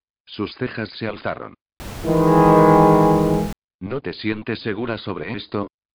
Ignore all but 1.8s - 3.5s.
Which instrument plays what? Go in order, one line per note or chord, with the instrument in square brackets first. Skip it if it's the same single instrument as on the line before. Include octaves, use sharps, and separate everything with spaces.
[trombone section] D#3 E3 G#3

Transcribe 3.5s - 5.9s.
¿No te sientes segura sobre esto?